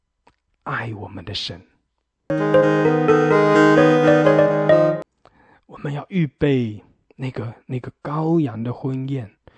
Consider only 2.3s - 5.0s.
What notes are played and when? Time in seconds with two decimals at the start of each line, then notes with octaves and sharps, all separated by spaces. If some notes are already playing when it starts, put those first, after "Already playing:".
Already playing: D#3 C#5
2.39 G#3
2.54 C5
2.62 D#3
2.85 B3 A#4
3.08 D#3 A4
3.31 G#3 A#4
3.54 D#3
3.77 B3 C#5
4.00 D#3
4.08 D5
4.23 G#3 C#5
4.39 D5
4.46 D#3
4.69 F3 D#5